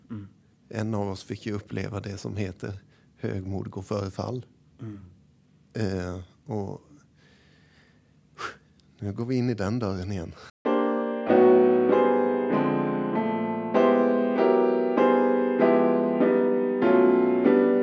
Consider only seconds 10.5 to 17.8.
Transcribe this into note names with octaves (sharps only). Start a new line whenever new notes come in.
A#3 D4 G4 C5
A2 F#3 B3 D#4 F#4
G3 B3 D#4 G#4 C5
D3 F3 G#3 C4
A#2 F3 A3
G#3 B3 E4 G4 C5
F#3 B3 E4 G4 A#4
G3 B3 D#4 G#4 C5
F3 G#3 B3 E4 G4
G3 B3 D#4
B2 F#3 A3 C#4 F4
G3 B3 D4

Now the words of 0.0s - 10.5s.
Mm. En av oss fick ju uppleva det som heter högmod går före fall. Mm. Eh, och nu går vi in i den dörren igen.